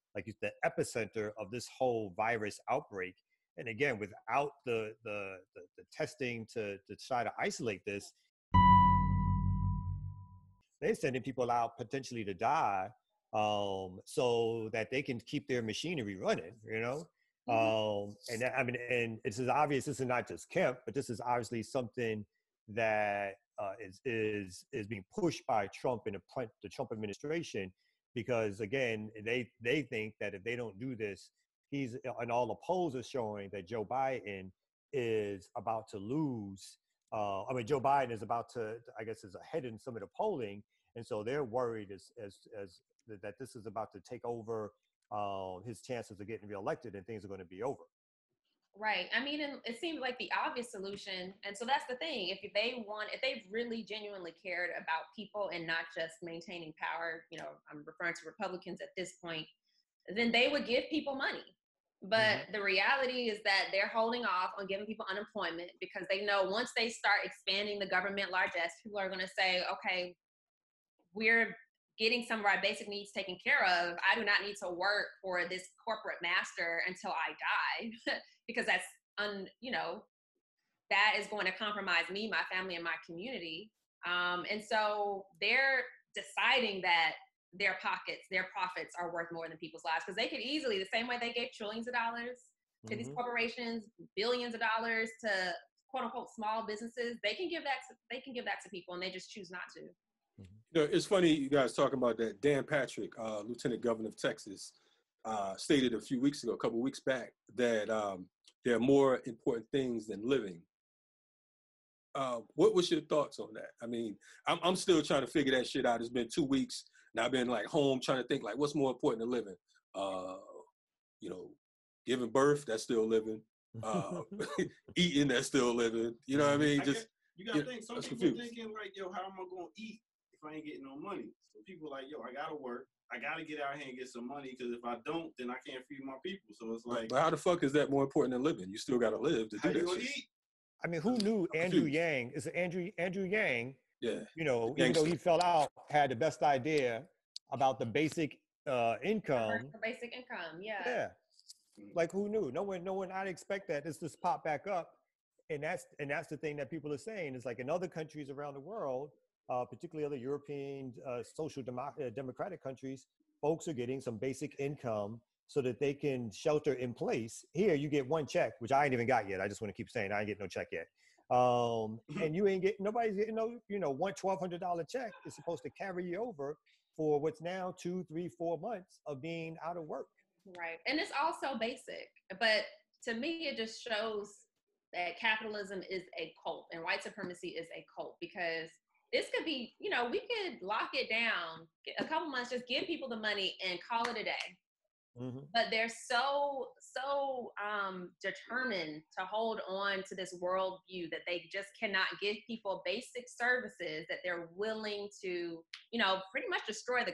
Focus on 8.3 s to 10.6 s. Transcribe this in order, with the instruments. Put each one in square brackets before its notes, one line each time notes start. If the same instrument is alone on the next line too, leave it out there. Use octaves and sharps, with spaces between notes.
[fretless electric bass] G1 F#2 [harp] B5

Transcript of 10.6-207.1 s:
they're sending people out potentially to die um, so that they can keep their machinery running, you know? Mm-hmm. Um, and I mean, and it's as obvious, this is not just Kemp, but this is obviously something that uh, is is is being pushed by Trump and the, the Trump administration because again, they they think that if they don't do this, he's and all the polls are showing that Joe Biden is about to lose. Uh, I mean, Joe Biden is about to, I guess, is ahead in some of the polling, and so they're worried as as as that this is about to take over uh, his chances of getting reelected, and things are going to be over. Right. I mean, it seems like the obvious solution, and so that's the thing. If they want, if they've really genuinely cared about people and not just maintaining power, you know, I'm referring to Republicans at this point then they would give people money. But mm-hmm. the reality is that they're holding off on giving people unemployment because they know once they start expanding the government largesse, people are going to say, okay, we're getting some of our basic needs taken care of. I do not need to work for this corporate master until I die because that's, un, you know, that is going to compromise me, my family, and my community. Um, and so they're deciding that their pockets, their profits are worth more than people's lives because they could easily, the same way they gave trillions of dollars to mm-hmm. these corporations, billions of dollars to quote unquote small businesses, they can give that to, they can give that to people and they just choose not to. Mm-hmm. You know, it's funny you guys talking about that. Dan Patrick, uh, Lieutenant Governor of Texas, uh, stated a few weeks ago, a couple weeks back, that um, there are more important things than living. Uh, what was your thoughts on that? I mean, I'm, I'm still trying to figure that shit out. It's been two weeks and I've been like home trying to think like what's more important than living? Uh, you know, giving birth, that's still living. Uh, eating, that's still living. You know what I mean? Just you gotta think some people confused. thinking like, yo, how am I gonna eat if I ain't getting no money? So people like, yo, I gotta work. I gotta get out here and get some money because if I don't, then I can't feed my people. So it's like, but how the fuck is that more important than living? You still gotta live to do that shit. Eat? I mean, who knew Andrew Yang? Is it Andrew Andrew Yang yeah. You know, even though he fell out, had the best idea about the basic uh, income. The basic income, yeah. Yeah. Like who knew? No one, no one. I'd expect that this just pop back up, and that's and that's the thing that people are saying is like in other countries around the world, uh, particularly other European uh, social demo- uh, democratic countries, folks are getting some basic income so that they can shelter in place. Here, you get one check, which I ain't even got yet. I just want to keep saying I ain't get no check yet um, and you ain't getting nobody's getting no you know one twelve hundred dollar check is supposed to carry you over for what's now two three four months of being out of work right and it's also basic but to me it just shows that capitalism is a cult and white supremacy is a cult because this could be you know we could lock it down a couple months just give people the money and call it a day Mm-hmm. But they're so so um, determined to hold on to this worldview that they just cannot give people basic services that they're willing to, you know, pretty much destroy the